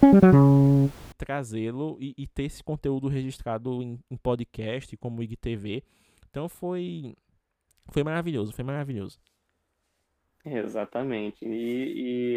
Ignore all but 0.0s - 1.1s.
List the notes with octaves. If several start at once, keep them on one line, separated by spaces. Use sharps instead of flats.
C#4
G3
F#3
C#3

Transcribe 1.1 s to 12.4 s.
trazê-lo e, e, ter esse conteúdo registrado em, em podcast, como IGTV. Então foi foi maravilhoso, foi maravilhoso. Exatamente. E,